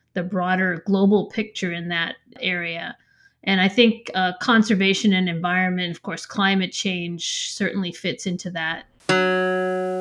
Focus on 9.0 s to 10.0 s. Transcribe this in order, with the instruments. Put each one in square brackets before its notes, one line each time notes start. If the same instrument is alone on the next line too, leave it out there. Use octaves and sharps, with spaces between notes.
[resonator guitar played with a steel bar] F#3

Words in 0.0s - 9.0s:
the broader global picture in that area. And I think uh, conservation and environment, of course, climate change certainly fits into that